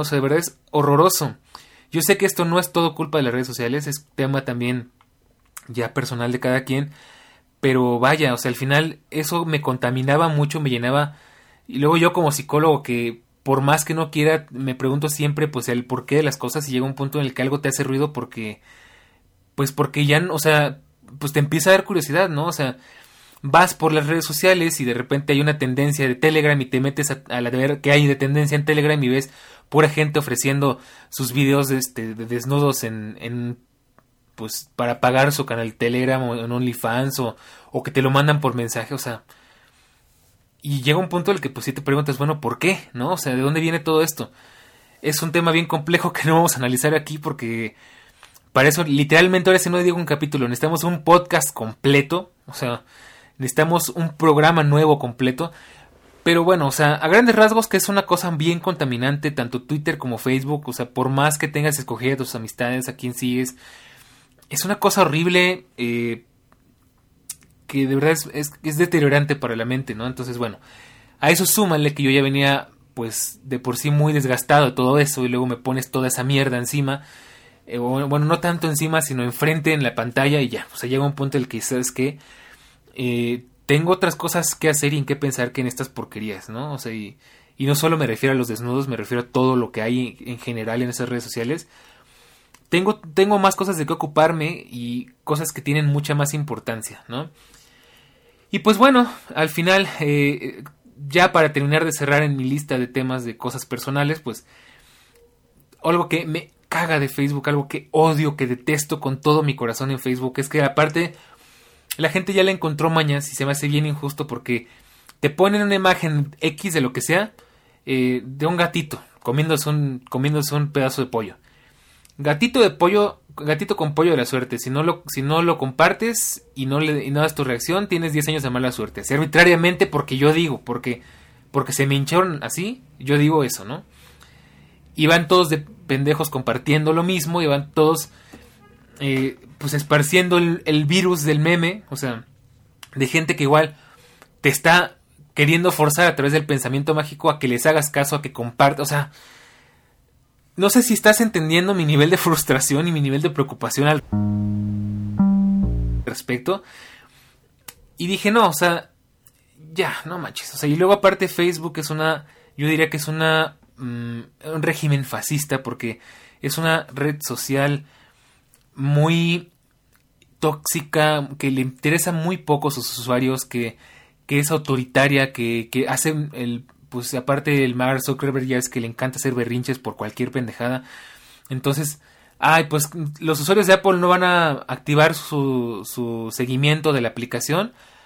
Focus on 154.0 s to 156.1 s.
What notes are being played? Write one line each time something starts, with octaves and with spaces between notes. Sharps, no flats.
G#2
G3
A#1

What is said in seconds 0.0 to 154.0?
O sea, de verdad es horroroso. Yo sé que esto no es todo culpa de las redes sociales, es tema también ya personal de cada quien, pero vaya, o sea, al final eso me contaminaba mucho, me llenaba y luego yo como psicólogo que por más que no quiera me pregunto siempre pues el porqué de las cosas y llega un punto en el que algo te hace ruido porque pues porque ya, o sea, pues te empieza a dar curiosidad, ¿no? O sea, vas por las redes sociales y de repente hay una tendencia de Telegram y te metes a, la de ver qué hay de tendencia en Telegram y ves pura gente ofreciendo sus videos de, este, de desnudos en, en, pues para pagar su canal Telegram o en OnlyFans o, o que te lo mandan por mensaje, o sea, y llega un punto en el que pues si te preguntas, bueno, ¿por qué? ¿No? O sea, ¿de dónde viene todo esto? Es un tema bien complejo que no vamos a analizar aquí porque para eso literalmente ahora si no digo un capítulo, necesitamos un podcast completo, o sea, necesitamos un programa nuevo completo pero bueno, o sea, a grandes rasgos que es una cosa bien contaminante, tanto Twitter como Facebook, o sea, por más que tengas escogido a tus amistades, a quién sigues, es una cosa horrible eh, que de verdad es, es, deteriorante para la mente, ¿no? Entonces, bueno, a eso súmale que yo ya venía, pues, de por sí muy desgastado de todo eso y luego me pones toda esa mierda encima. Eh, bueno, no tanto encima, sino enfrente en la pantalla y ya, o sea, llega un punto en el que, ¿sabes qué? Eh, tengo otras cosas que hacer y en qué pensar que en estas porquerías, ¿no? O sea, y, no solo me refiero a los desnudos, me refiero a todo lo que hay en general en esas redes sociales. Tengo, tengo más cosas de qué ocuparme y cosas que tienen mucha más importancia, ¿no? Y pues bueno, al final, eh, ya para terminar de cerrar en mi lista de temas de cosas personales, pues algo que me caga de Facebook, algo que odio, que detesto con todo mi corazón en Facebook, es que aparte la gente ya le encontró mañas y se me hace bien injusto porque te ponen una imagen X de lo que sea eh, de un gatito comiéndose un, comiéndose un pedazo de pollo. Gatito de pollo, gatito con pollo de la suerte. Si no lo, si no lo compartes y no le y no das tu reacción, tienes 10 años de mala suerte. Así arbitrariamente porque yo digo, porque, porque se me hincharon así, yo digo eso, ¿no? Y van todos de pendejos compartiendo lo mismo y van todos eh, pues esparciendo el, virus del meme, o sea, de gente que igual te está queriendo forzar a través del pensamiento mágico a que les hagas caso, a que compartas, o sea, no sé si estás entendiendo mi nivel de frustración y mi nivel de preocupación al